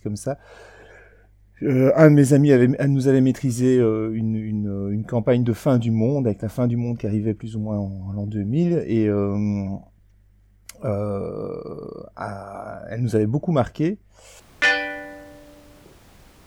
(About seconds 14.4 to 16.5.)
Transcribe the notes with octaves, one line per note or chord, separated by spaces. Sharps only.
D4 B4 G5